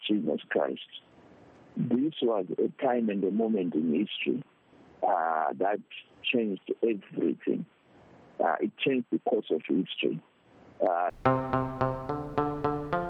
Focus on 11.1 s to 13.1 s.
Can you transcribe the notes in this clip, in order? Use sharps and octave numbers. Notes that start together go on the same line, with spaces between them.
C3 C4
C3
C3
D3
D3
D3
F3